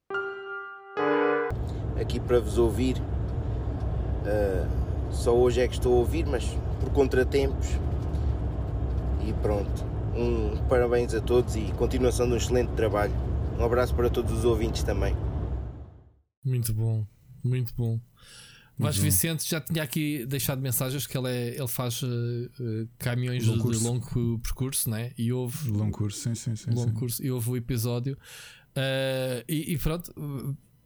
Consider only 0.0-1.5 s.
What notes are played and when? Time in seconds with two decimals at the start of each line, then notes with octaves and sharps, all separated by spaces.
0.10 G4 F6
0.97 D3 G#4 A#4 B4